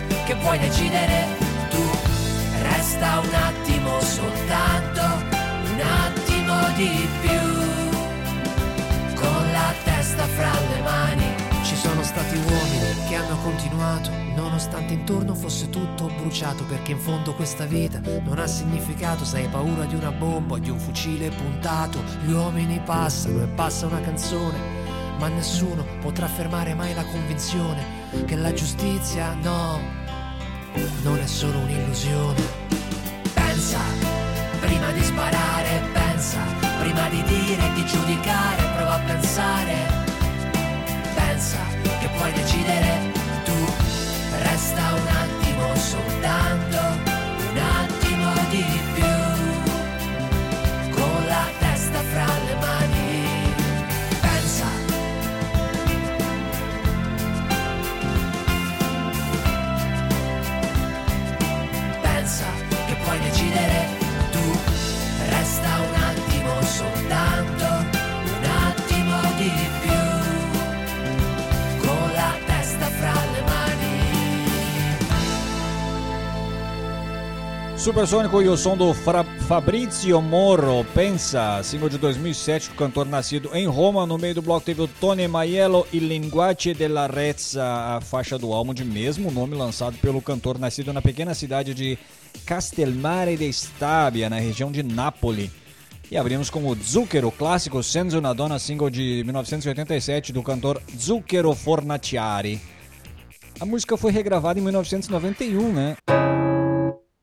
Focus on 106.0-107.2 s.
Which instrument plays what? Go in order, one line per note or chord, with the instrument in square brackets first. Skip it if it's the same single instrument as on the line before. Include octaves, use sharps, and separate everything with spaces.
[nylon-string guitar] F2 C#3 E4 C#5 D#5